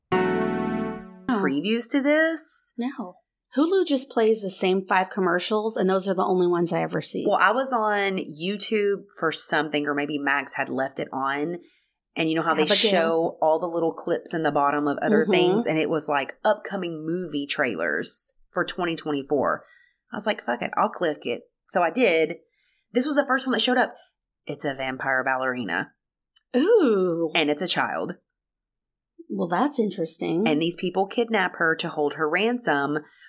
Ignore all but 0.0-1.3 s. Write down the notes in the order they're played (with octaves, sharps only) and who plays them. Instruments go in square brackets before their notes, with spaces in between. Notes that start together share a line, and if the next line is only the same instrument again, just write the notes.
[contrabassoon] E1 [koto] F#3 [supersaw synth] A3 [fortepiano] F#4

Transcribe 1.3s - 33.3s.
the previews to this? No. Hulu just plays the same five commercials, and those are the only ones I ever see. Well, I was on YouTube for something, or maybe Max had left it on. And you know how they Abigail. show all the little clips in the bottom of other Mhm. things, and it was like upcoming movie trailers for 2024. I was like, fuck it, I'll click it. So I did. This was the first one that showed up. It's a vampire ballerina, Ooh. and it's a child. Well, that's interesting. And these people kidnap her to hold her ransom